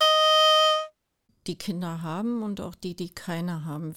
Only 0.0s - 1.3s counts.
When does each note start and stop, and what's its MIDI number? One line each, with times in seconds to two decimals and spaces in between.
0.01 0.82 75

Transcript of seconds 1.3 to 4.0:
die Kinder haben und auch die, die keine haben.